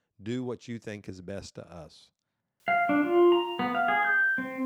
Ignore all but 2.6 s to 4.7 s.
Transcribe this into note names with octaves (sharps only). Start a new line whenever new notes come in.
F5
D4
F4
A#5
B3
F5
G#4
G6
C4